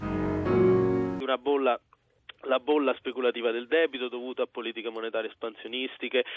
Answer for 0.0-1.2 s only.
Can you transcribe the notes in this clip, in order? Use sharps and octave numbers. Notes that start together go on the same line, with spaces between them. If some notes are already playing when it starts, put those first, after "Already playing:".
Already playing: F#1 F#2 C#3 G#3 D#4
A#2 F#3 C#4 F#4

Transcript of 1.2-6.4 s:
una bolla la bolla speculativa del debito dovuta a politiche monetarie espansionistiche,